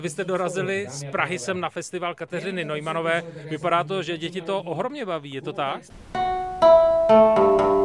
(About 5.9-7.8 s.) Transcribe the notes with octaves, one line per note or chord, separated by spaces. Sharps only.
F#4
E4
A3
G2
G2